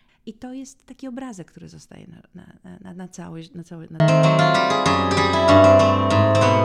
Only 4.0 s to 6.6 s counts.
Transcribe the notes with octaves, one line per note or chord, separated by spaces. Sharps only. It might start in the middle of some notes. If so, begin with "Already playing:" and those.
Already playing: D#3 A3
C4
F#3 C4
F4
G3 G4
G#4
F#2 G#4
G4
G3 G#4
E4
G2 C#4
C4
A3 C4
G#2
C4
B2 B3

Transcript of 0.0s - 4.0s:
I to jest taki obrazek, który zostaje na, na, na, na, całe, na, całe, na